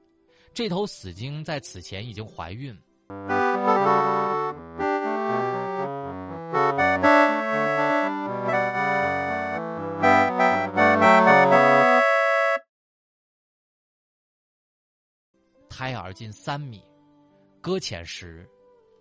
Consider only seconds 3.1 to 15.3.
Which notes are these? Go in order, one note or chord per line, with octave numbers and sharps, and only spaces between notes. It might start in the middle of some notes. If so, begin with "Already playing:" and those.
Already playing: G2
B3 G4 B4
G3
A4
C#3 G4
F#4 A4
G3
D3
E2
D4 G4
A3
B2
F#3
C#3
F#2
E3
C#3 F#4 A4
F#2 D5 F#5
D4 C#5 E5
A3
D3
D4
G3
B2
E5
G3 D5 F#5
C#3
F#2
A3
E3
G2
B3 E5 G5
F#3
E5 G5
G2
A3 D5 F#5
F#3 E5 G5
C#3 D5 F#5
B3 C#5 E5